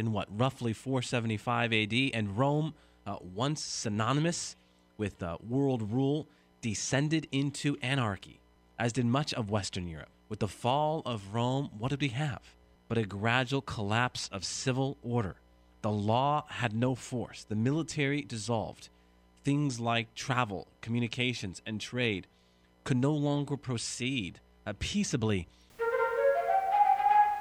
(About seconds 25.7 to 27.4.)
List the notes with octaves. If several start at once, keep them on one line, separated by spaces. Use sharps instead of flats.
A#4
C5
A#4
C#5
F5
G5
G#5
G5
G#5
G#5